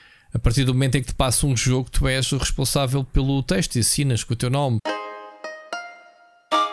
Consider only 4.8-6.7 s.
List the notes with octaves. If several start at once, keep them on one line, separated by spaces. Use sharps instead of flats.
D#4 G#4 C5
D#5
F5
D#4 G#4 F5 D6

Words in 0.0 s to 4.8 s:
a partir do momento em que te passa um jogo, tu és o responsável pelo texto e assinas com o teu nome.